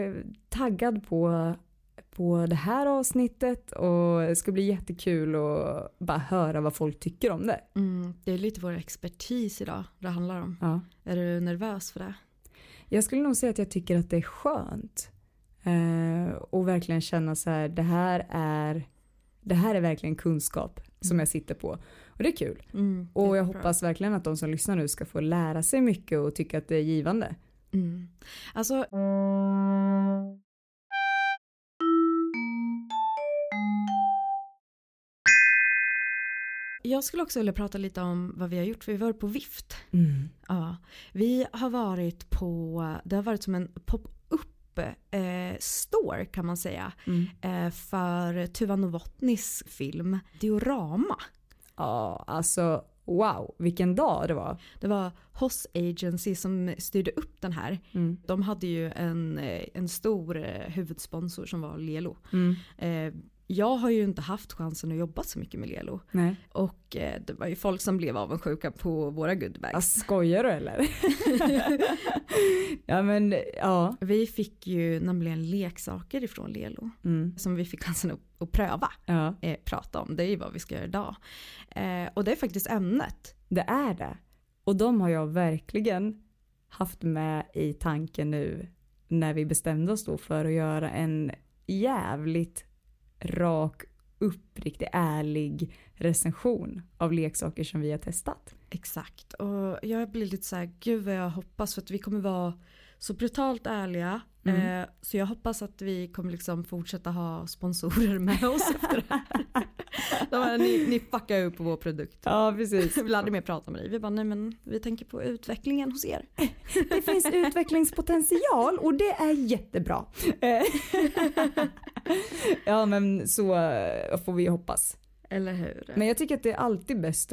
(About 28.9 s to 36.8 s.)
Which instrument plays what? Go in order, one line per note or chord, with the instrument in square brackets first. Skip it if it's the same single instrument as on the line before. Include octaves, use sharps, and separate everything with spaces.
[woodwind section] G3
[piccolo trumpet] G5
[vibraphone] E4
A#3
A5
D5
G#3
G5
[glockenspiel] G6 A6 B6 C7 D#7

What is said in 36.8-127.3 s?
jag skulle också vilja prata lite om vad vi har gjort, för vi var på Vift. Ja, vi har varit på, det har varit som en pop-up eh, kan man säga. Eh, för Tuva Novotnys film Diorama. Ja, alltså wow, vilken dag det var. Det var Hoss Agency som styrde upp den här. De hade ju en, eh, en stor eh, huvudsponsor som var Lelo. Eh, Jag har ju inte haft chansen att jobba så mycket med Lelo. Nej. Och eh, det var ju folk som blev avundsjuka på våra Ja, goodbags. skojar du eller? ja men ja. Vi fick ju nämligen leksaker ifrån Lelo. Mm. Som vi fick chansen att, att pröva. Ja, Eh, prata om, det är ju vad vi ska göra idag. Eh, och det är faktiskt ämnet. det är det. Och de har jag verkligen haft med i tanken nu när vi bestämde oss då för att göra en jävligt rak, uppriktig, ärlig recension av leksaker som vi har testat. Exakt, och jag blir lite så här, gud vad jag hoppas för att vi kommer vara så brutalt ärliga. Eh, så jag hoppas att vi kommer liksom fortsätta ha sponsorer med oss efter det här. De bara, ni, ni fuckar upp på vår produkt. Ja, precis. Vi vill aldrig mer prata med dig. Vi bara, nej men vi tänker på utvecklingen hos er. Det finns utvecklingspotential och det är jättebra. Ja men så eh, får vi hoppas. Eller hur? Men jag tycker att det är alltid bäst